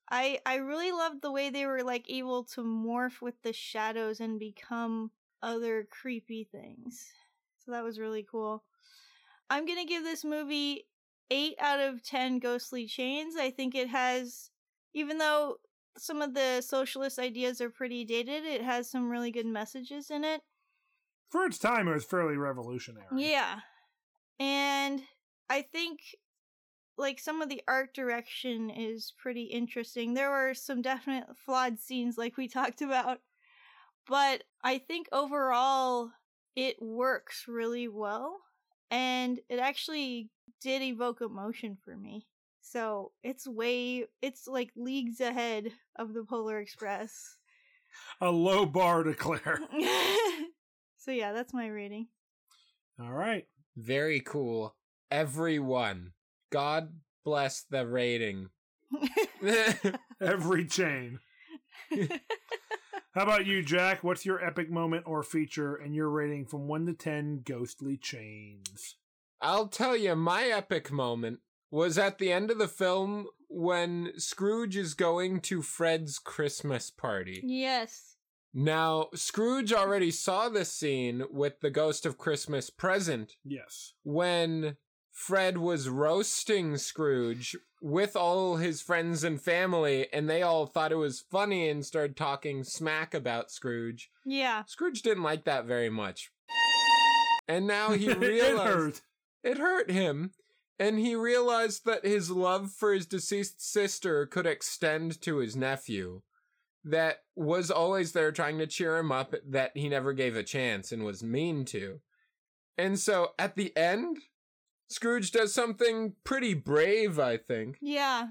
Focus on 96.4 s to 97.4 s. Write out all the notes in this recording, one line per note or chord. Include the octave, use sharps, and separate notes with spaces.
A#5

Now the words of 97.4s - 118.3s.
And now he it realized hurt. It hurt him. And he realized that his love for his deceased sister could extend to his nephew, that was always there trying to cheer him up, that he never gave a chance and was mean to. And so at the end, Scrooge does something pretty brave, I think, Yeah.